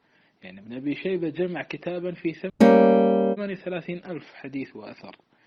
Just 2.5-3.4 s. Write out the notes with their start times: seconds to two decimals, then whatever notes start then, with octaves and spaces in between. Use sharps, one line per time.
2.60 G3 A#3 C#4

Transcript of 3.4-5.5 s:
ثلاثين ألف حديث وأثر.